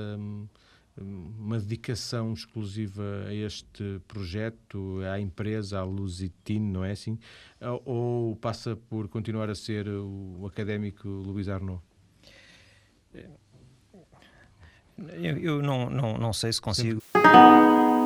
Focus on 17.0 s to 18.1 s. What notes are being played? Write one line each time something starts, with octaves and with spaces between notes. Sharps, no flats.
G#4
D#4
B3